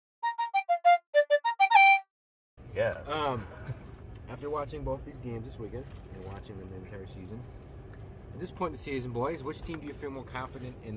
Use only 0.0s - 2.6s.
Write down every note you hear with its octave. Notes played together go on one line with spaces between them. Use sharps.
A#5
A#5
G5
F5
F5
D5
D5
A#5
G5
A#5
G5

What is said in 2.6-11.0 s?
Yes. Um, after watching both these games this weekend and watching them the entire season, at this point in the season, boys, which team do you feel more confident in